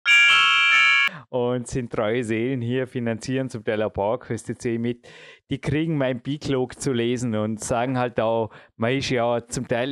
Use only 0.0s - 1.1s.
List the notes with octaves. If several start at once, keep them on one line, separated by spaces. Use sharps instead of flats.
F6 G#6 C#7 D7 F7 F#7
C#6 E6 F6 E7 F#7 G7
E6 A6 C#7 F7